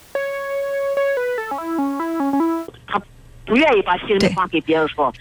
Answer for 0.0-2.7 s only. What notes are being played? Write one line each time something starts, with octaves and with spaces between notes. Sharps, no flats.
C#5
C#5
B4
A4
C#4
E4
C#4
E4
C#4
C#4
E4